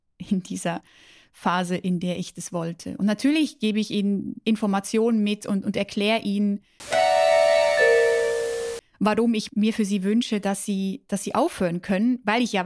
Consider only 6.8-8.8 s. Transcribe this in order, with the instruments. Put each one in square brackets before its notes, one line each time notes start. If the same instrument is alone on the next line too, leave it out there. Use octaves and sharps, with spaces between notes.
[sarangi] D5 [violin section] E5 A#5 C#7 [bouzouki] F#5
[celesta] A#4 C5 A6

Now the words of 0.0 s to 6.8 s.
in dieser Phase, in der ich das wollte. Und natürlich gebe ich ihnen Informationen mit und, und erkläre ihnen,